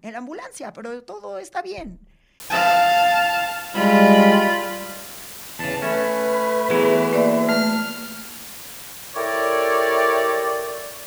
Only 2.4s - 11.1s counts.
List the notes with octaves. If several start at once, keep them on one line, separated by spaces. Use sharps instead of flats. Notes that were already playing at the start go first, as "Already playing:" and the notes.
F5 A5
G3 G#3 F4 B5
E2 C#3 A5
A3 C#4 B4
E3 F#3 B3 G#4
A#3 D5 E5
A3 F6
E4 G4 A4 A#4 C#5 D5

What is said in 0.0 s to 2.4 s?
En la ambulancia, pero todo está bien.